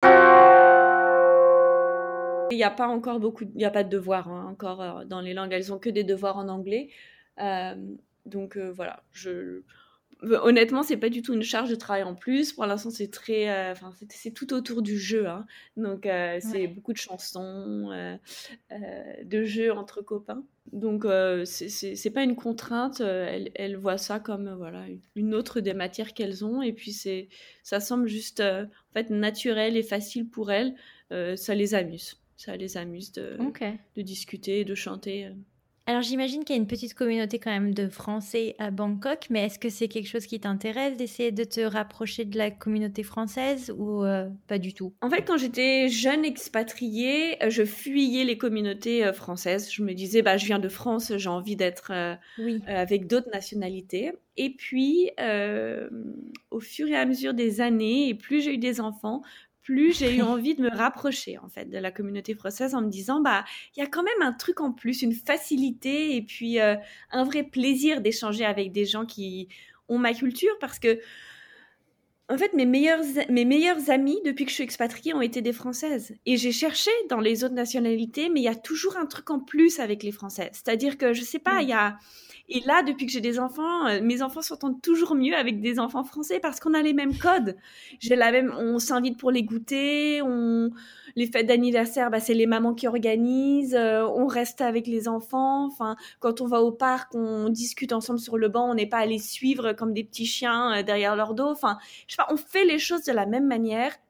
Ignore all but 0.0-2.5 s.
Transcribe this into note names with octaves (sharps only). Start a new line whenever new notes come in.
F3 C4 F#4